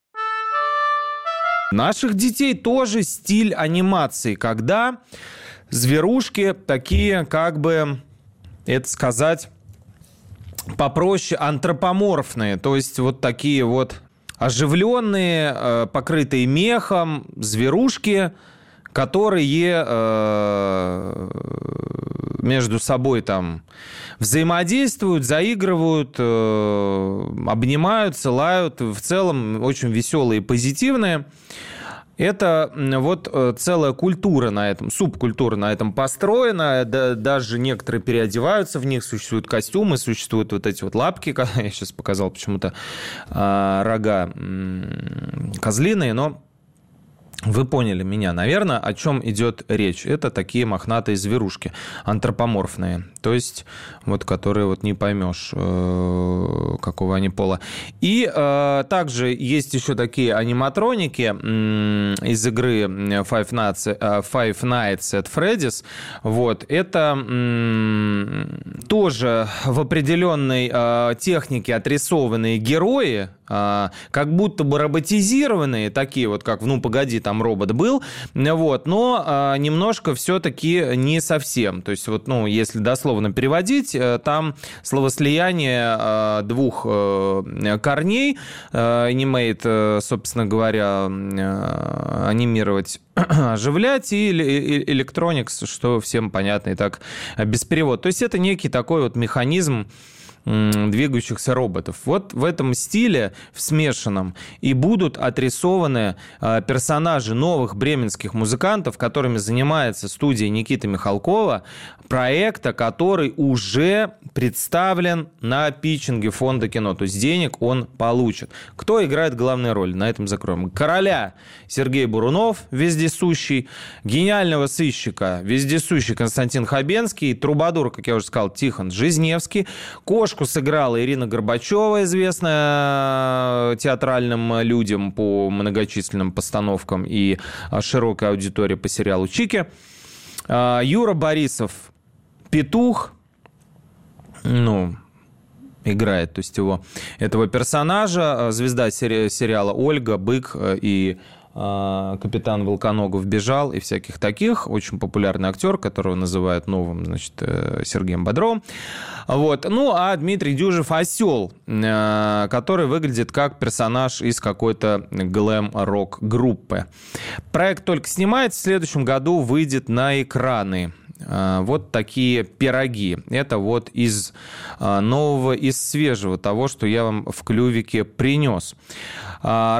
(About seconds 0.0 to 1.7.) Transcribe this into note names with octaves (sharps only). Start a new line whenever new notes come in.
A4
D5
E5
F5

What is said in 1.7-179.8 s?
наших детей, тоже стиль анимации, когда зверушки такие, как бы, это сказать, попроще антропоморфные. То есть вот такие вот оживленные, э, покрытые мехом зверушки, которые э, между собой там взаимодействуют, заигрывают, э, обнимаются, лают. В целом очень веселые и позитивные. Это вот целая культура на этом, субкультура на этом построена. даже некоторые переодеваются в них, существуют костюмы, существуют вот эти вот лапки. Я сейчас показал почему-то а, рога козлиные, но вы поняли меня, наверное, о чем идет речь. Это такие мохнатые зверушки, антропоморфные, то есть вот которые вот не поймешь, э, какого они пола. И э, также есть еще такие аниматроники из игры Five Nights, э, Five Nights at Freddy's. Вот это тоже в определенной технике отрисованные герои, как будто бы роботизированные, такие вот как, ну погоди, там робот был, вот, но а, немножко все-таки не совсем. То есть вот, ну, если дословно переводить, э, там словослияние а, двух э, корней, анимейт, э, собственно говоря, анимировать оживлять, и электроникс, что всем понятно и так без перевода. То есть это некий такой вот механизм, двигающихся роботов. Вот в этом стиле, в смешанном, и будут отрисованы а, персонажи новых бременских музыкантов, которыми занимается студия Никиты Михалкова, проекта, который уже представлен на питчинге фонда кино. То есть денег он получит. Кто играет главную роль? На этом закроем. Короля Сергей Бурунов, вездесущий, гениального сыщика, вездесущий Константин Хабенский, трубадур, как я уже сказал, Тихон Жизневский, Кош Девушку сыграла Ирина Горбачева, известная э, театральным людям по многочисленным постановкам и э, широкой аудитории по сериалу «Чики». Э, Юра Борисов «Петух», ну, играет, то есть его этого персонажа, звезда сериала Ольга, Бык и а, капитан Волконогов бежал и всяких таких. Очень популярный актер, которого называют новым, значит, э, Сергеем Бодровым. Вот. Ну, а Дмитрий Дюжев осел, э, который выглядит как персонаж из какой-то глэм-рок группы. Проект только снимается, в следующем году выйдет на экраны. А, вот такие пироги. Это вот из а, нового, из свежего того, что я вам в клювике принес. А,